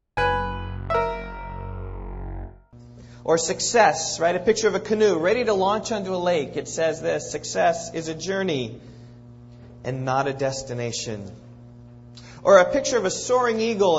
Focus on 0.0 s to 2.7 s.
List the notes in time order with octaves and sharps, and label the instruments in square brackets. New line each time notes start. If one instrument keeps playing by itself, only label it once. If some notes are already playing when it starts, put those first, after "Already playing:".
[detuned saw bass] F#1 [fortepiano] B4 G#5
[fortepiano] A#4 E5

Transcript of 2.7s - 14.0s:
Or success, right? A picture of a canoe ready to launch onto a lake. It says this success is a journey and not a destination. Or a picture of a soaring eagle.